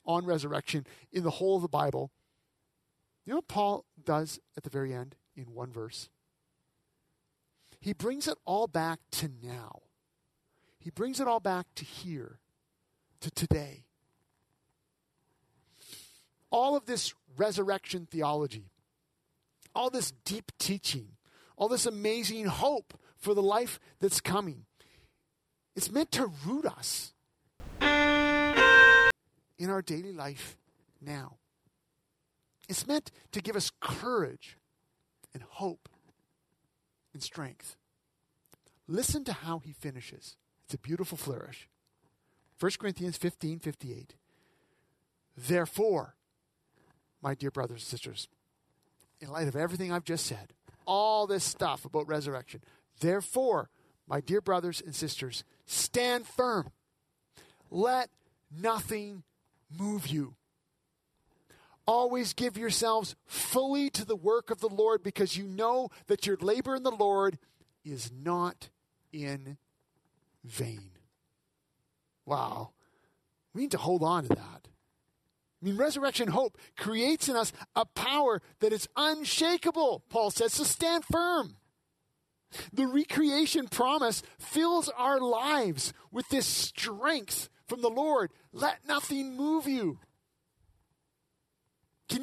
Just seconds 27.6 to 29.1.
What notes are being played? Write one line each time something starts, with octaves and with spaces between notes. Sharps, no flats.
D4
A#4 C5